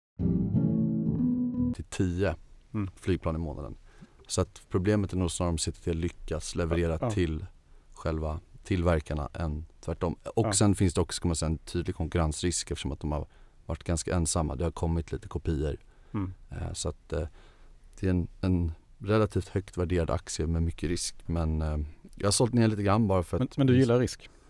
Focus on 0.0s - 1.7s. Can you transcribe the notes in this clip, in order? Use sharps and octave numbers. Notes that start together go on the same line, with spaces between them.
G#1 F2 A2 G3
C3 E3 A3 C#4
A1 D2
B3
D#1 B3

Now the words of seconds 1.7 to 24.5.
till 10 Mm. flygplan i månaden. Så att problemet är nog snarare om CTT lyckas leverera Ja, ja. till själva tillverkarna än tvärtom. Och Ja. sen finns det också kan man säga, en tydlig konkurrensrisk eftersom att de har varit ganska ensamma. Det har kommit lite kopior Mm. Eh, Så att eh, det är en, en relativt högt värderad aktie med mycket risk. Men eh, jag har sålt ner lite grann bara för att Men, men du gillar risk?